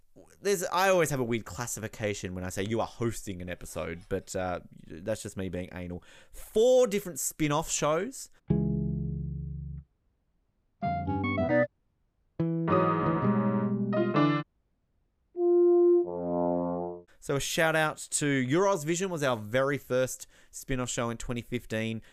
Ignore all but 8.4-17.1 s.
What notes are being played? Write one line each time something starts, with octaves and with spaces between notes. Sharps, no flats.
C#2 E3 G#3
F2 D3 G3 F5
G2 C#4
B3 C#4 C#6
F2 G#2 B3 E5
B2 B3 D#4 D5
E3
G#2 F#3 D#6
D2 E3
B2 G3 G#3
F4 D#5
D3 E3 D4
F4
F2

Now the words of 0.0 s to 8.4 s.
there's I always have a weird classification when I say you are hosting an episode, but uh, that's just me being anal. Four different spin-off shows.